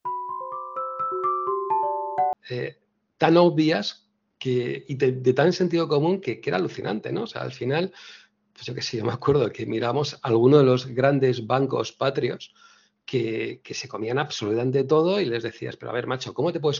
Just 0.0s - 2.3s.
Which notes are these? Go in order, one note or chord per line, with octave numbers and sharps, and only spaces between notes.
F#4 B5
C6
C5
D6
C5 E6
E6
F#4
D6
G4 C6
A5
D5
D5 F#5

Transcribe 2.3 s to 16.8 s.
eh, tan obvias que, y de, tan sentido común que, era alucinante, ¿no? O sea, al final, pues yo que sé, yo me acuerdo que miramos algunos de los grandes bancos patrios que, se comían absolutamente todo y les decías, pero a ver, macho, ¿cómo te puedes